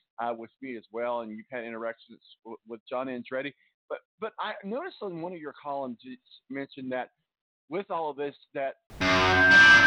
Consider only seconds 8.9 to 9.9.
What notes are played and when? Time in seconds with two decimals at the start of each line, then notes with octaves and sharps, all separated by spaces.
9.01 F#2
9.32 G6
9.51 D4 E4